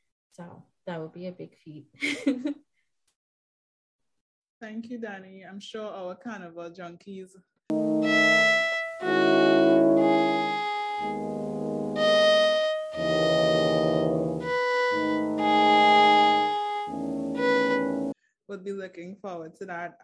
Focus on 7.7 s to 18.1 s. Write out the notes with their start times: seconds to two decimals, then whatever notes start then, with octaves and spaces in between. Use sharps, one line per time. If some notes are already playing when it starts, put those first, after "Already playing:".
Already playing: D#3 A3 D#4
8.05 E5
9.03 D#3 G#3 C#4 E4 F#4
10.01 G#4
11.00 D#2 D#3 G#3 B3
11.98 D#5
12.96 D#2 C#3 E3 D#5
14.43 B4
14.92 G#2 D#3 A3 D#4
15.41 G#4
16.88 E2 D#3 A3 C#4
17.37 B4